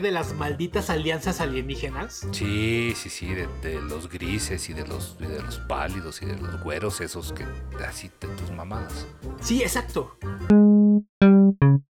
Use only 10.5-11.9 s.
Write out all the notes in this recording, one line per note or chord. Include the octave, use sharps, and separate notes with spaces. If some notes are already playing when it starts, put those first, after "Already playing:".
Already playing: G#3
G3
C#3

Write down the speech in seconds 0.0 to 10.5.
de las malditas alianzas alienígenas? Sí, sí, sí, de, los grises y de los, de los pálidos y de los güeros esos que así de tus mamadas. Sí, exacto.